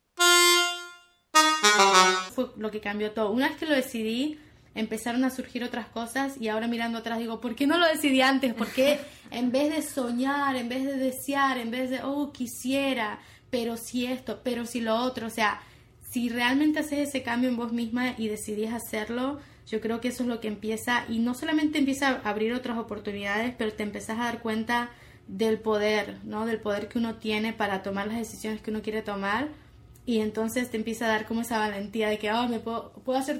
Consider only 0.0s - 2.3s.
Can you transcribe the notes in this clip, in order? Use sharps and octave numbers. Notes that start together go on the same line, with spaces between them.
F4
D#4
G#3
G3
F#3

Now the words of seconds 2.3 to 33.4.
fue lo que cambió todo. Una vez que lo decidí, empezaron a surgir otras cosas y ahora mirando atrás digo, ¿por qué no lo decidí antes? ¿Por qué en vez de soñar, en vez de desear, en vez de, oh, quisiera, pero si esto, pero si lo otro, o sea, si realmente haces ese cambio en vos misma y decidís hacerlo, yo creo que eso es lo que empieza y no solamente empieza a abrir otras oportunidades, pero te empezás a dar cuenta del poder, ¿no? Del poder que uno tiene para tomar las decisiones que uno quiere tomar y entonces te empieza a dar como esa valentía de que, oh, me puedo, puedo hacer